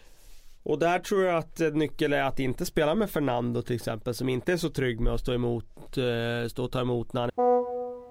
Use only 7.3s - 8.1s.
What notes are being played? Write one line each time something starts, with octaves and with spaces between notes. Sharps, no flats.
B3